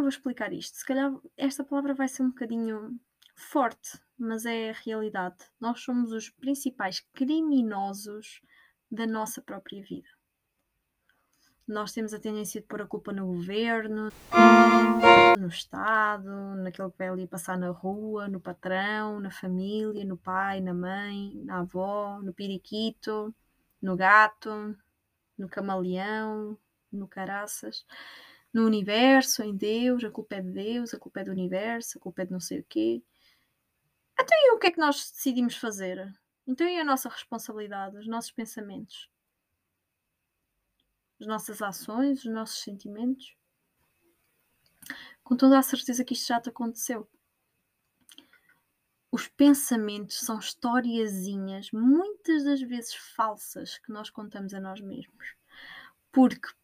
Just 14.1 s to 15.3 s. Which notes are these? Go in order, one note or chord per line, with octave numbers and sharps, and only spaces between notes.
A3 A#3 F4 F5 D6
F4 A#4 C#5 F5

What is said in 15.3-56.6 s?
no Estado, naquele que vai ali passar na rua, no patrão, na família, no pai, na mãe, na avó, no periquito, no gato, no camaleão, no caraças, no universo, em Deus, a culpa é de Deus, a culpa é do universo, a culpa é de não sei o quê. Então e o que é que nós decidimos fazer? Então e a nossa responsabilidade, os nossos pensamentos? As nossas ações, os nossos sentimentos? Com toda a certeza que isto já te aconteceu. Os pensamentos são historiazinhas, muitas das vezes falsas, que nós contamos a nós mesmos. Porque